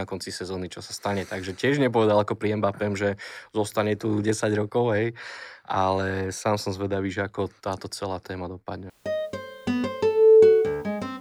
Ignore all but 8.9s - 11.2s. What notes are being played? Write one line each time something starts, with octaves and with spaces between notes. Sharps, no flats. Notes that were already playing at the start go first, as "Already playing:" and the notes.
D#5
C5
B3
C5
A4
F#4
D2
G#3
C4